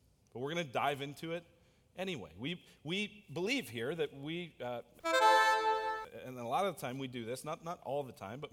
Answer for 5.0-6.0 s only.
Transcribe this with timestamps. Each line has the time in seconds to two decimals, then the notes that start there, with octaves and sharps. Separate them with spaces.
5.05 E4
5.13 C5
5.21 A4